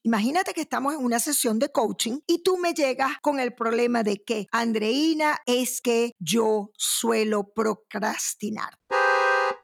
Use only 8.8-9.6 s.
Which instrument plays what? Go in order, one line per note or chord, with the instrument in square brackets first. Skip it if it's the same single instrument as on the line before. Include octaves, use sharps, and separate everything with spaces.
[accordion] G4 G#4 B4 C5 G#5 A#5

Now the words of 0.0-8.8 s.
Imagínate que estamos en una sesión de coaching y tú me llegas con el problema de que, Andreina, es que yo suelo procrastinar.